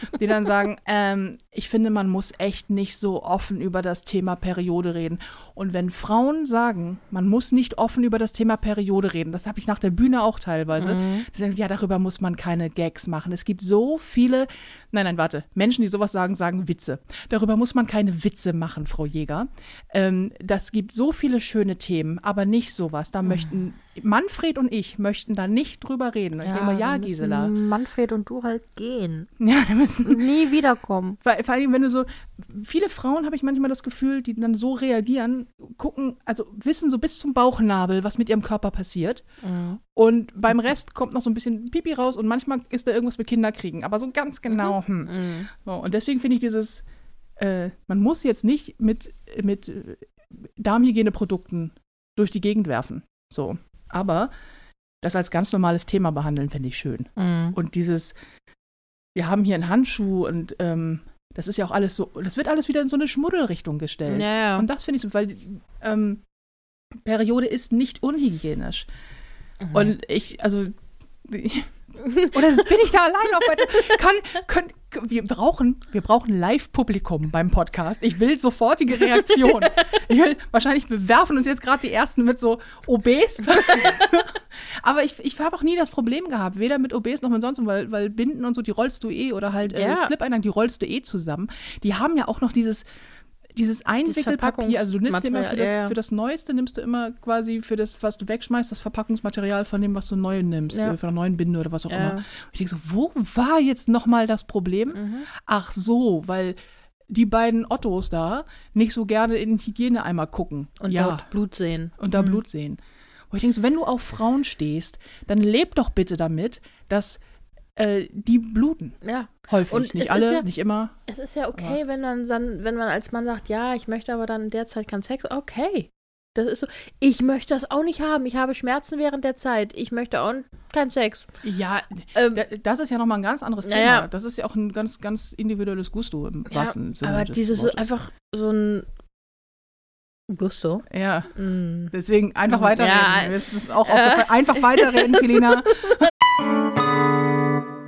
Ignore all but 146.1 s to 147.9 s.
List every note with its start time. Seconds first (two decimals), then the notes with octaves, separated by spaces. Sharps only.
146.22 B5
146.39 A3 C#4 D4
146.76 D3 B3 G#4 B4 D#6